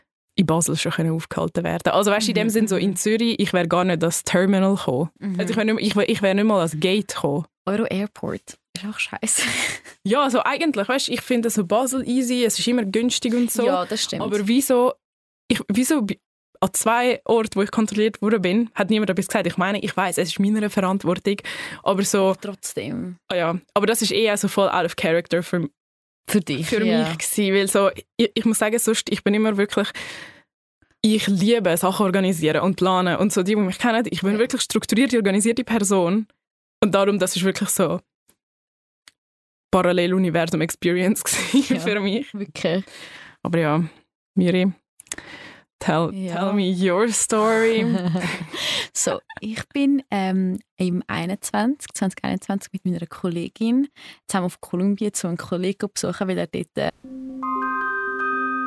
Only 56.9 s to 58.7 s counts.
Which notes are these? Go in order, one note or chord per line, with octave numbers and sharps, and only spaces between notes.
C4
C4
C6 D#6
G4
D#6 G6
G4 D#6 G6
C4
D#6 G6
C4